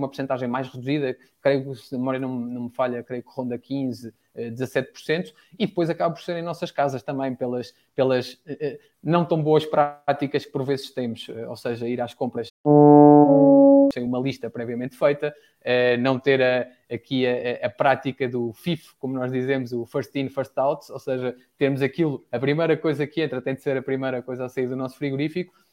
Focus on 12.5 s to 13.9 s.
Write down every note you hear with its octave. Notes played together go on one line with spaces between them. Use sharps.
D3
C#4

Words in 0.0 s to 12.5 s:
uma porcentagem mais reduzida, creio que se a memória não, não me falha, creio que ronda 15, 17%, eh, e depois acaba por ser em nossas casas também, pelas, pelas eh, eh, não tão boas práticas que por vezes temos, ou seja, ir às compras